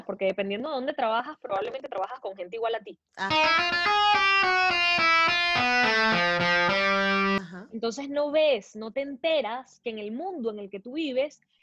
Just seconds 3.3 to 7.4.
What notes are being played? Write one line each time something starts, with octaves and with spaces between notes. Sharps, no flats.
D#4
E4
F4
F4
G#4
G4
F#4
F4
E4
F4
B3
A3
F3
F3
G3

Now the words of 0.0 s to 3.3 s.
Porque dependiendo de dónde trabajas, probablemente trabajas con gente igual a ti.